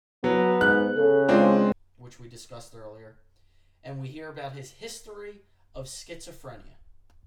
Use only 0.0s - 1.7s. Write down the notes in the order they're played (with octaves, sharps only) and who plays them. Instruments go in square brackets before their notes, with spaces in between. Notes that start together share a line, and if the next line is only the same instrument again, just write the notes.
[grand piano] F#3 [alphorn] B3
[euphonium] G#2 [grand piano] F#6
[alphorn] C#3 [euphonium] A4
[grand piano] G#3 C4 D4 [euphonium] F4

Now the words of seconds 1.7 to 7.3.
which we discussed earlier, and we hear about his history of schizophrenia.